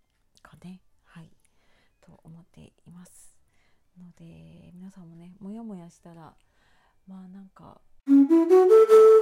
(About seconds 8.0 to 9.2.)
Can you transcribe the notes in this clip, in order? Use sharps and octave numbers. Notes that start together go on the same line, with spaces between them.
C#4
E4
F#4
A4
A4